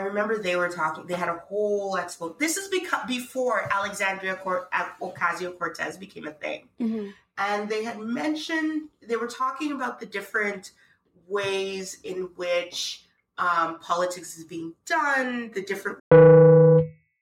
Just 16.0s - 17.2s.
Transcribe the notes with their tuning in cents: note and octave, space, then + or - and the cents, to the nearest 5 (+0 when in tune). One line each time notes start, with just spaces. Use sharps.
D#3 +5 B4 +0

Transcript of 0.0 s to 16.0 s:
remember they were talking, they had a whole expo. This is because before Alexandria Cor- Ocasio Cortez became a thing Mhm. and they had mentioned they were talking about the different ways in which um, politics is being done, the different